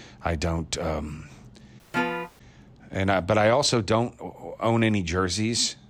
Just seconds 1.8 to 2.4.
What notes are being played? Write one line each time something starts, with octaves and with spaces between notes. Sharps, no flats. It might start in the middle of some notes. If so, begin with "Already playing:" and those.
F3 B3 F4 B4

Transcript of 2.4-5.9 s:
and I, but I also don't own any jerseys.